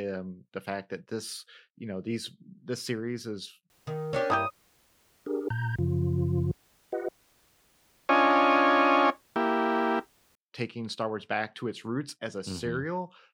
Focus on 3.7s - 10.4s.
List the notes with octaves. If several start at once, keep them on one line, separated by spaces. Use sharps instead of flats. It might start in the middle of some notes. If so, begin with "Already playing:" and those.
D#3 A#4
C#4 D4 G4
G2 A#3 E4 G4 D#6
D4 G4 G#4 A#4
A#2 A#5 G6
F#2 C#3 F3 F4
F4 G4 B4 D#5 F#5
C#4 D4 F4 C#5 D#5 G#5
A#3 E4 G4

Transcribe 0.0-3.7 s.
um, the fact that this you know these this series is